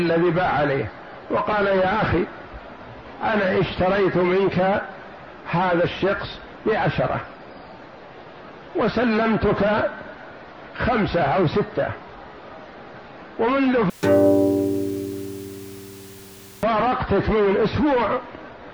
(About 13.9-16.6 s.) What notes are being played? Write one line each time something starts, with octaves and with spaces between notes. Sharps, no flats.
G2 A#2 G3 A#5